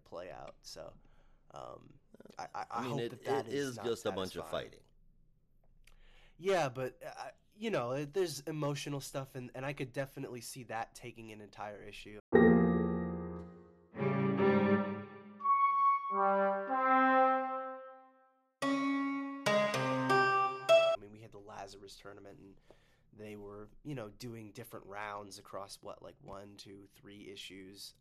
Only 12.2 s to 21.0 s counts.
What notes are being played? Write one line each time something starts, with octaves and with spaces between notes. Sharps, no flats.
E2 F3 A#3 G4 G#4 A#6
A2 C#3 G3
G#2 G3
C#6
G3
C4
C#4
G#3
C3
G4
E5